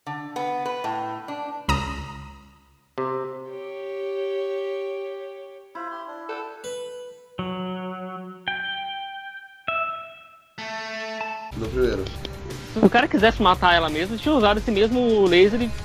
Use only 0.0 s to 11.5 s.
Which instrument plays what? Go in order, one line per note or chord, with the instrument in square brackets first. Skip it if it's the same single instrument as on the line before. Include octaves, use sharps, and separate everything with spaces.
[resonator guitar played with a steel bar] D3
B3
B4
A2
D4
[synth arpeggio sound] C#2 A#5 D#6
[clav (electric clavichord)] C3
[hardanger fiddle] G4 C#5
[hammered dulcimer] E4 [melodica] F4 C5 B5
[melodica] G4 C6
D4
[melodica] D4 F#5 G5 [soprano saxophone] A4
[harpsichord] B4
[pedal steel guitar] F#3
G5
E5
[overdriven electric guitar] A3
[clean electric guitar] A5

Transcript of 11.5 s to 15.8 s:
No primeiro. Se o cara quisesse matar ela mesmo, tinha usado esse mesmo laser e